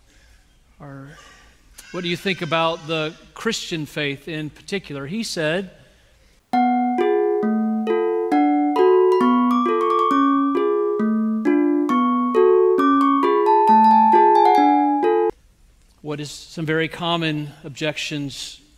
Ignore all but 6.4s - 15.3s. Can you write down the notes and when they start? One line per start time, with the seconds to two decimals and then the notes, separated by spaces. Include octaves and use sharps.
6.53 B3 F#5
6.98 F4 G#4
7.43 A3
7.87 F4 A4
8.32 D4 F#5
8.76 F#4 A4 B5
9.12 B5
9.21 B3 C#6
9.51 D6
9.66 F4 A4
9.81 C#6
9.90 D6
9.99 C#6
10.11 C#4 D6
10.55 F4 G#4
11.00 A3
11.45 D4 F4
11.89 B3 C#6
12.35 F#4 A4
12.78 C#4 D6
13.01 C#6
13.23 F4 G#4 B5
13.46 A5
13.68 A3 A5
13.84 A5
13.91 G#5
14.12 F4 G#4 A5
14.35 G#5
14.45 F#5
14.55 D4 G#5
15.03 F4 A4